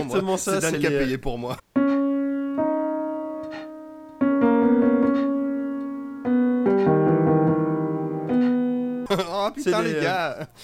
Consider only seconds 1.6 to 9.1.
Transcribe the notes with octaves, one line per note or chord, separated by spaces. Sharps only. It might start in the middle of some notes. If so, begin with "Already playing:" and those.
C#4
D#4
C#4
A#3
B3
C#4
C#4
B3
G3
D#3
E3
D#3
D#3
B3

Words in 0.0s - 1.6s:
exactement ça, C'est Dan qui a payé pour moi.